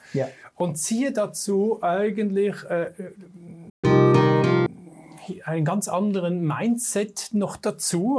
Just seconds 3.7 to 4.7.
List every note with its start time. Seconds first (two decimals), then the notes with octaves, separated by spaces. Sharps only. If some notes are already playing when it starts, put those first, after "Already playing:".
3.84 C3 F3 G3 D#4 G4 A#4
4.14 D#3
4.44 F3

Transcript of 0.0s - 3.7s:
Ja. Und ziehe dazu eigentlich äh,